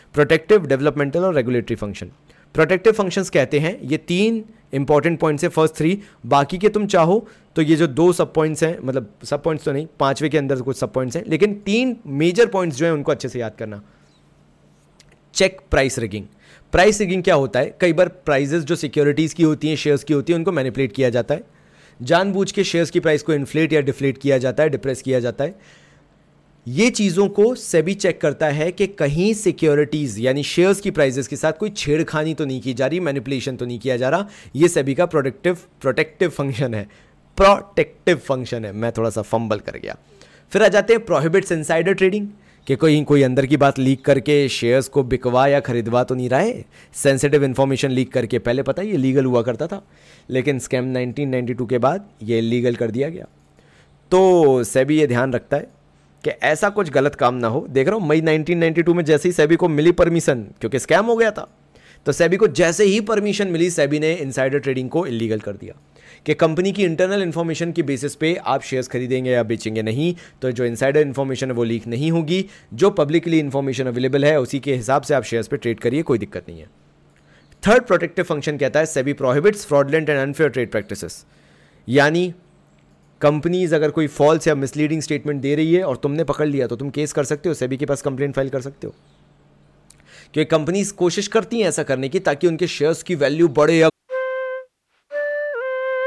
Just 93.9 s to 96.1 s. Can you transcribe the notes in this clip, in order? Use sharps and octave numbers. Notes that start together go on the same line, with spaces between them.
C5
D5
A#4
C5